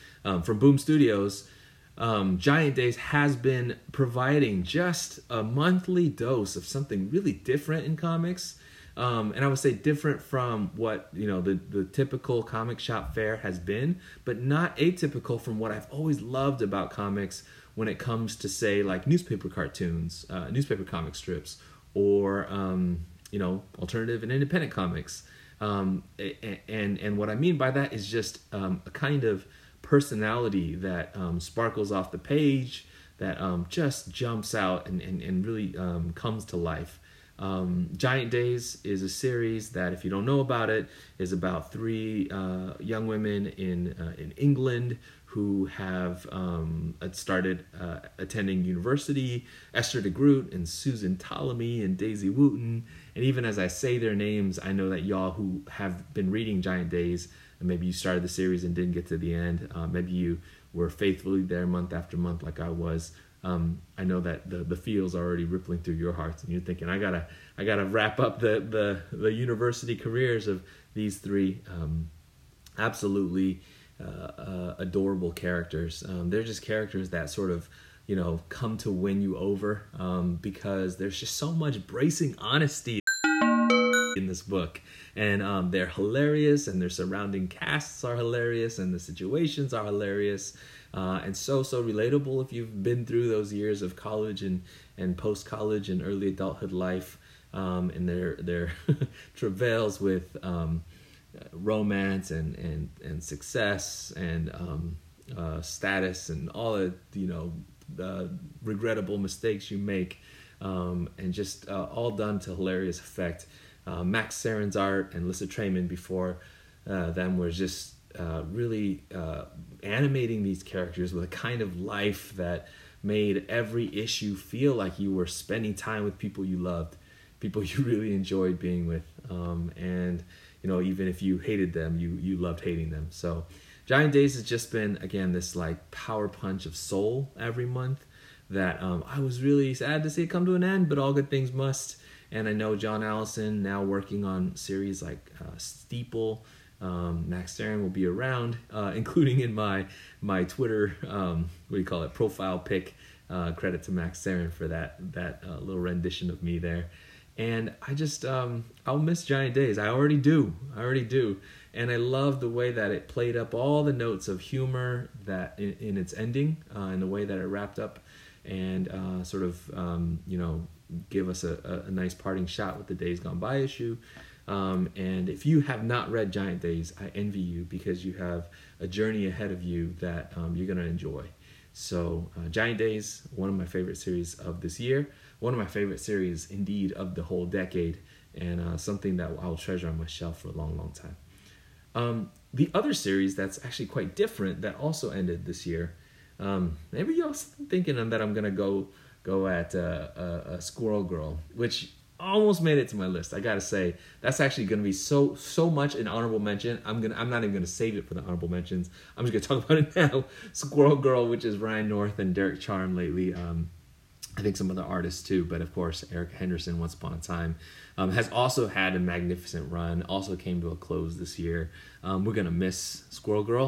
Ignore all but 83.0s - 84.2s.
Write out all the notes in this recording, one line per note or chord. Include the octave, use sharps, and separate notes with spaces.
G6
D#4
A#3
B4
F#6